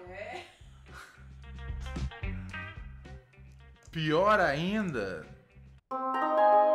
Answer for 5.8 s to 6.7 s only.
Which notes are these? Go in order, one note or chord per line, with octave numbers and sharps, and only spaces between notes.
C4
G5 A#5
D#4
G#5 C6
G#3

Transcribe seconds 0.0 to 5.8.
É. Pior ainda.